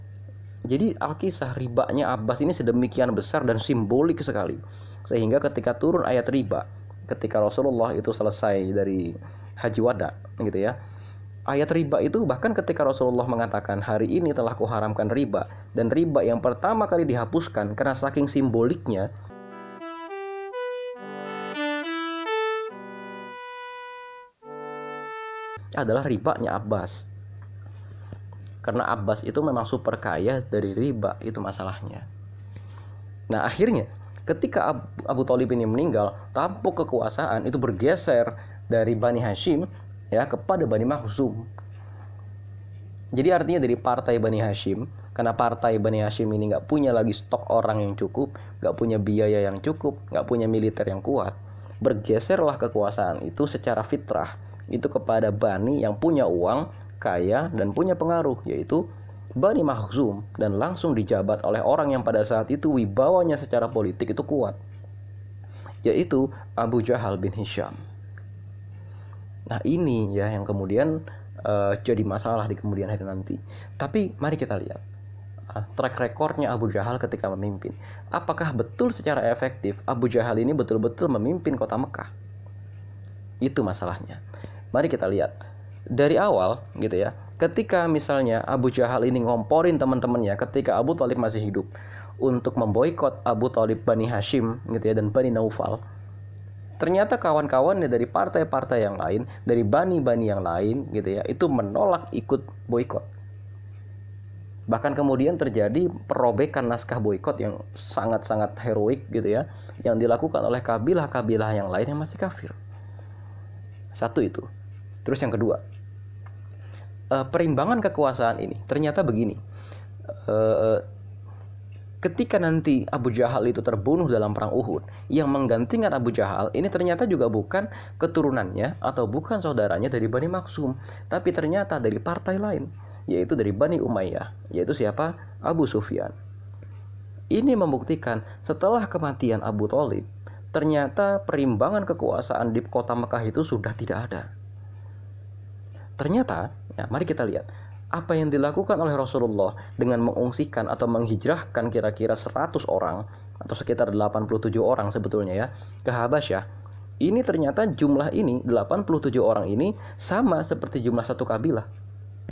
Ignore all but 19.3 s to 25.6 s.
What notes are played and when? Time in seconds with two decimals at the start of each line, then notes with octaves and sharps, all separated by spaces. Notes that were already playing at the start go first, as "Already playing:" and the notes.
Already playing: B2 G3 B3
19.51 E4
19.80 E4
20.09 G4
20.53 B4
20.96 D3 G3 B3
21.25 A4
21.54 D4
21.83 E4
22.26 A4
22.70 B2 G3 B3 B4
24.43 D3 B3 A4